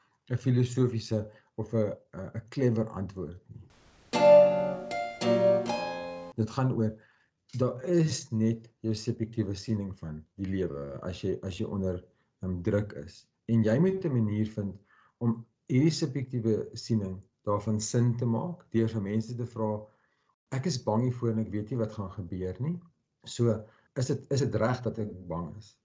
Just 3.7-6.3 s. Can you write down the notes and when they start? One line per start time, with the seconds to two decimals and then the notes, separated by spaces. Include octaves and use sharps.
4.13 D#2 C#3 F#3 D4 F5 A5
4.91 F5
5.21 A#2 F#3 G3
5.66 F2 C5 G#5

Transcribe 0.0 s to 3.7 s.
'n filosofiese of 'n 'n clever antwoord nie.